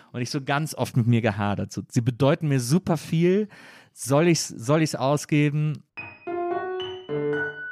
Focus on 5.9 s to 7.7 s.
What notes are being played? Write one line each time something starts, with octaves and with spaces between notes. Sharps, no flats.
D#7
F4
F#4
F#7
D3
F#6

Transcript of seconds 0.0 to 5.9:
Und ich so ganz oft mit mir gehadert. So, sie bedeuten mir super viel, soll ich's, soll ich's ausgeben?